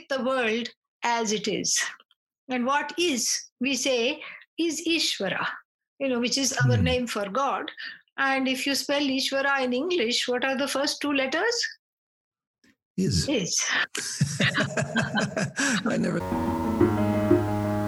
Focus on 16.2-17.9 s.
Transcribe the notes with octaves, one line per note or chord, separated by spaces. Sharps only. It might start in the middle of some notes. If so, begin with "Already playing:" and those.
Already playing: F#2
E2
E2
A3
G#2
G#3
G#3
G#2
G#3
G#3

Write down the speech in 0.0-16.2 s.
the world as it is. And what is we say is ishvara you know which is our mm. name for god. And if you spell ishvara in english what are the first two letters Is. Is. I never